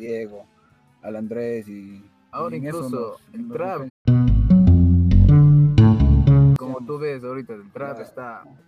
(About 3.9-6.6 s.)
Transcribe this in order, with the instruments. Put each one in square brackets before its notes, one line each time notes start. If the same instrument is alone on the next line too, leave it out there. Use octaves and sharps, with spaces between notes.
[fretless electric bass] B2
G#1
F#3
F2
F#1
D3
A2
C#2
C#3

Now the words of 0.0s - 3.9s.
Diego, al Andrés y Ahora incluso el trap,